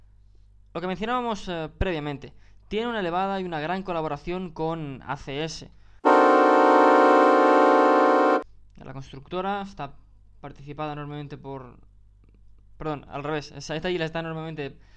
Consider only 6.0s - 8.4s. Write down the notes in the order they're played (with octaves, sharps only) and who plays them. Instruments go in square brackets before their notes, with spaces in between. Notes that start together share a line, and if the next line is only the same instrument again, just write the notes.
[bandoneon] C4 D4 D#4 F#4 A4 A#4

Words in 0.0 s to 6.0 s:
lo que mencionábamos eh, previamente, tiene una elevada y una gran colaboración con ACS.